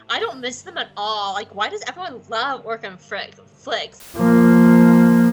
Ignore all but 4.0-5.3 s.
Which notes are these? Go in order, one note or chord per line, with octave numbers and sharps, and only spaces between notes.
F3 A#3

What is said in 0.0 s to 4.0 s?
I don't miss them at all. Like, why does everyone love Orka and Frick, Flix?